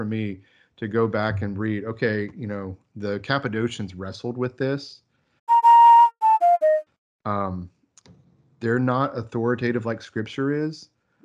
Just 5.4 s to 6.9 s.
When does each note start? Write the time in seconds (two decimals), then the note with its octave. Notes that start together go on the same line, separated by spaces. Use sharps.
5.49 A#5
5.63 A#5
6.22 A5
6.41 F5
6.62 D#5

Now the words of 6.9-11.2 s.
Um, they're not authoritative like scripture is,